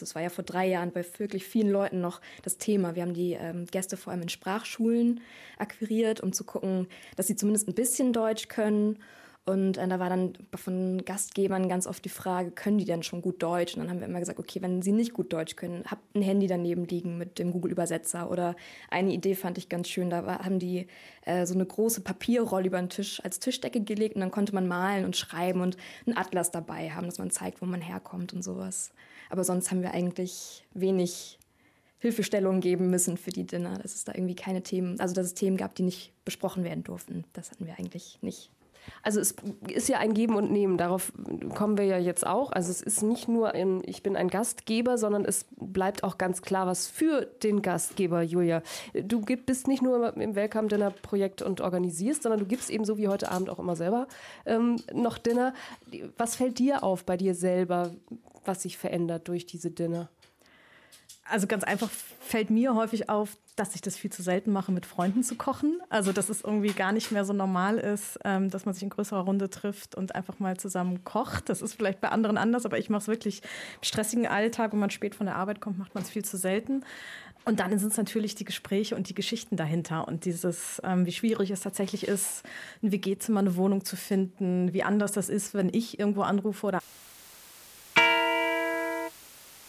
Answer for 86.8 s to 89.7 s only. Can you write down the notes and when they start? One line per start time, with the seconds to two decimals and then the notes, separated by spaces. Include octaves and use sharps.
87.97 E4 A#4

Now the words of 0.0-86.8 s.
Das war ja vor drei Jahren bei wirklich vielen Leuten noch das Thema. Wir haben die ähm, Gäste vor allem in Sprachschulen akquiriert, um zu gucken, dass sie zumindest ein bisschen Deutsch können und äh, da war dann von Gastgebern ganz oft die Frage, können die denn schon gut Deutsch? Und dann haben wir immer gesagt, okay, wenn sie nicht gut Deutsch können, habt ein Handy daneben liegen mit dem Google-Übersetzer. Oder eine Idee fand ich ganz schön, da war, haben die äh, so eine große Papierrolle über den Tisch als Tischdecke gelegt und dann konnte man malen und schreiben und einen Atlas dabei haben, dass man zeigt, wo man herkommt und sowas. Aber sonst haben wir eigentlich wenig Hilfestellung geben müssen für die Dinner, dass es da irgendwie keine Themen, also dass es Themen gab, die nicht besprochen werden durften. Das hatten wir eigentlich nicht. Also es ist ja ein Geben und Nehmen, darauf kommen wir ja jetzt auch. Also es ist nicht nur ein, ich bin ein Gastgeber, sondern es bleibt auch ganz klar was für den Gastgeber, Julia. Du bist nicht nur im Welcome Dinner Projekt und organisierst, sondern du gibst eben so wie heute Abend auch immer selber ähm, noch Dinner. Was fällt dir auf bei dir selber, was sich verändert durch diese Dinner? Also ganz einfach fällt mir häufig auf, dass ich das viel zu selten mache, mit Freunden zu kochen. Also dass es irgendwie gar nicht mehr so normal ist, ähm, dass man sich in größerer Runde trifft und einfach mal zusammen kocht. Das ist vielleicht bei anderen anders, aber ich mache es wirklich im stressigen Alltag, wenn man spät von der Arbeit kommt, macht man es viel zu selten. Und dann sind es natürlich die Gespräche und die Geschichten dahinter und dieses, ähm, wie schwierig es tatsächlich ist, ein WG-Zimmer, eine Wohnung zu finden, wie anders das ist, wenn ich irgendwo anrufe oder